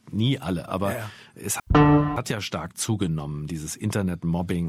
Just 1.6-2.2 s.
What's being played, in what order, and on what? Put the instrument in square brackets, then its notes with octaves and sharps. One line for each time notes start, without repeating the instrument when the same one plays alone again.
[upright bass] C#3
D3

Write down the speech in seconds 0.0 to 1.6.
nie alle, aber ja. es